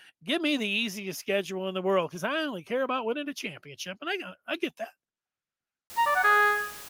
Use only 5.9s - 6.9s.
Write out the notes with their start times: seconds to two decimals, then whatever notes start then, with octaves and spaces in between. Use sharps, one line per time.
5.97 A#5
6.06 D5
6.15 F#5
6.24 G#4